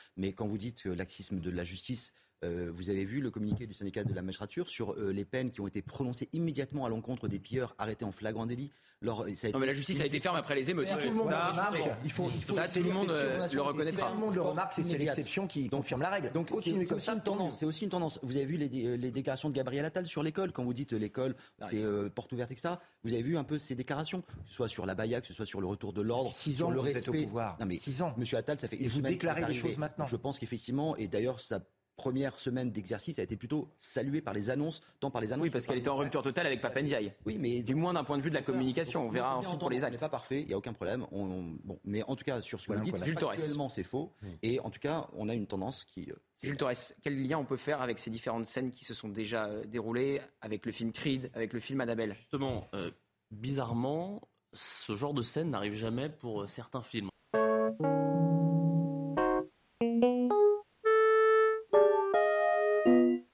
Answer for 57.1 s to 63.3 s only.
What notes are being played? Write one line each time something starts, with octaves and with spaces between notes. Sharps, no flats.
A3 C#5
D#3 C#4
E3
D1 D#4 F#4 C5
A#3
B3
G#4
A4
G4 G#4 D5 A5
G#4 D#5 F5
B3 F4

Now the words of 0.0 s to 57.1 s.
Mais quand vous dites que laxisme de la justice, euh, vous avez vu le communiqué du syndicat de la magistrature sur euh, les peines qui ont été prononcées immédiatement à l'encontre des pilleurs arrêtés en flagrant délit. non, mais la justice a été ferme après les émeutes. tout le monde le remarque, il faut, il faut ça, tout le monde le reconnaîtra. Tout le monde le remarque, c'est l'exception qui confirme la règle. Donc, c'est aussi, une tendance. C'est aussi une tendance. Vous avez vu les, les déclarations de Gabriel Attal sur l'école. Quand vous dites l'école, c'est euh, porte ouverte, etc. Vous avez vu un peu ces déclarations, soit sur la Baïa, que ce soit sur le retour de l'ordre, six ans le respect. Au pouvoir. Non mais six ans. Monsieur Attal, ça fait et vous déclarez les choses maintenant. Je pense qu'effectivement, et d'ailleurs, ça première semaine d'exercice a été plutôt saluée par les annonces, tant par les annonces. Oui, parce qu'elle était en rupture totale avec Papendiaï. Oui, mais du moins d'un point de vue de la communication. On verra ensuite pour les actes. n'est pas parfait, il n'y a aucun problème. bon, mais en tout cas, sur ce que vous dites, actuellement, c'est faux. Et en tout cas, on a une tendance qui. Euh, Jules Torres, quel lien on peut faire avec ces différentes scènes qui se sont déjà euh, déroulées, avec le film Creed, avec le film Annabelle? Justement, euh, bizarrement, ce genre de scène n'arrive jamais pour euh, certains films.